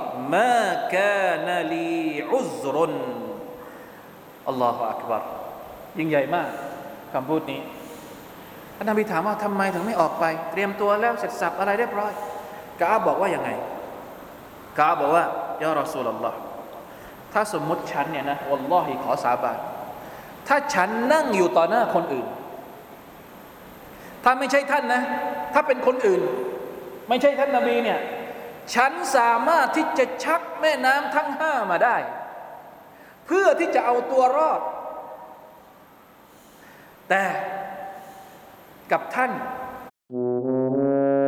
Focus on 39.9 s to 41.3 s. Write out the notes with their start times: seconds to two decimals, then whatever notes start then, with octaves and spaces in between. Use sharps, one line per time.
40.12 B2
40.41 C3
40.70 C#3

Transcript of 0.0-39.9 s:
ما كان لي عذر الله أكبر ยิ่งใหญ่มากคำพูดนี้ท่านนบีถามว่าทำไมถึงไม่ออกไป เตรียมตัวแล้วเสร็จสับอะไรเรียบร้อยกาบอกว่ายังไงกาบอกว่ายารอสูลลอฮ์ถ้าสมมุติฉันเนี่ยนะวัลลอฮิขอสาบานถ้าฉันนั่งอยู่ต่อหน้าคนอื่นถ้าไม่ใช่ท่านนะถ้าเป็นคนอื่นไม่ใช่ท่านนาบีเนี่ยฉันสามารถที่จะชักแม่น้ำทั้งห้ามาได้เพื่อที่จะเอาตัวรอดแต่กับท่าน